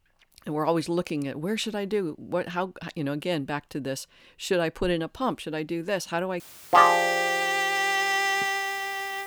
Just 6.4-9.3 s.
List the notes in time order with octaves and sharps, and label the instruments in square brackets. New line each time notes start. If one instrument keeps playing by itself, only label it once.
[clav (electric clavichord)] F3 G#4 D5 [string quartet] G4